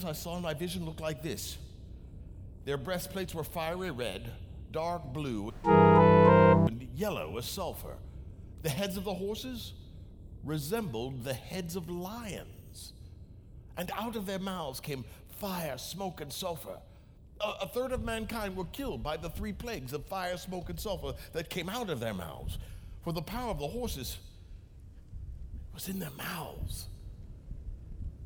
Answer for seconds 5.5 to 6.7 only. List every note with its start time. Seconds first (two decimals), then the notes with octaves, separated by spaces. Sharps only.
5.66 G2 E3 G#4 A#4
5.96 A4 B4
6.26 A#4 C5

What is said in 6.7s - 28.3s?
and yellow as sulfur. The heads of the horses resembled the heads of lions. And out of their mouths came fire, smoke, and sulfur. A, a, third of mankind were killed by the three plagues of fire, smoke, and sulfur that came out of their mouths. For the power of the horses was in their mouths